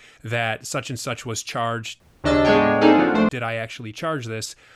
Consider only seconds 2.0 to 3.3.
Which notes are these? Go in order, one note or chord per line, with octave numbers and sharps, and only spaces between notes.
D#2 C#3 D4 D#5 E6 A6
A2 G#3 B3 D4 C#5 G5
A#3 C4 D4 D#4 G#4 A4
F3 D4 F#4
A1 A3 D4 C5 D5